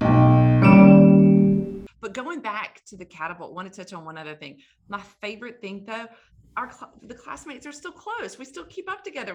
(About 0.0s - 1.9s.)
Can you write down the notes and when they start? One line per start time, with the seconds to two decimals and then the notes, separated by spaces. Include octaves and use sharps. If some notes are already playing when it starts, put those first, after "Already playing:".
0.01 B1 G5
0.62 D#3 G3 A#3 C#4 C#7 D7 E7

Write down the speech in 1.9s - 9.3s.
But going back to the catapult, want to touch on one other thing. My favorite thing though, our the classmates are still close. We still keep up together.